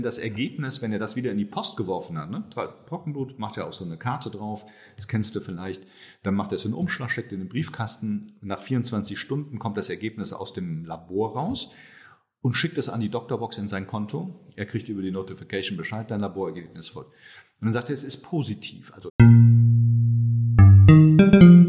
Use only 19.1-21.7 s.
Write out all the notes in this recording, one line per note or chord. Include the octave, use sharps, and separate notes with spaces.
A#2
G2
D#3
G3
G3
F3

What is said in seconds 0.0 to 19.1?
das Ergebnis, wenn er das wieder in die Post geworfen hat, ne? Trockenblut macht ja auch so eine Karte drauf, das kennst du vielleicht, dann macht er es in den Umschlag, steckt in den Briefkasten, nach 24 Stunden kommt das Ergebnis aus dem Labor raus und schickt es an die Doktorbox in sein Konto. Er kriegt über die Notification Bescheid, dein Laborergebnis folgt. Und dann sagt er, es ist positiv, also